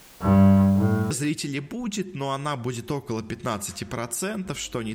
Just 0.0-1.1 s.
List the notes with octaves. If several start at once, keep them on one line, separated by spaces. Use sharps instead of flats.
G2
A2